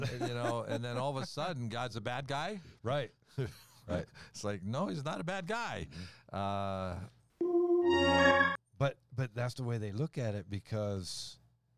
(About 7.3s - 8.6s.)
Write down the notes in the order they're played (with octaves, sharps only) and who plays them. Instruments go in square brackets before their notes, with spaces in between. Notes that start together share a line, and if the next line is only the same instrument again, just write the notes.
[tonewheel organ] F4
[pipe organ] F2 C#4 A#5
[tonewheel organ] C#6 G#6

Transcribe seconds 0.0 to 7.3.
then, you know, and then all of a sudden God's a bad guy. right. Right. It's like, no, he's not a bad guy. Mm-hmm. Uh,